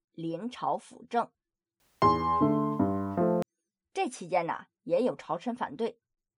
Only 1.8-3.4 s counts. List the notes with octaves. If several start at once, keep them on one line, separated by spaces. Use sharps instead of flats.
E2 C6
D3 A3
G2
F3 A3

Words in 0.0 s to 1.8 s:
临朝辅政，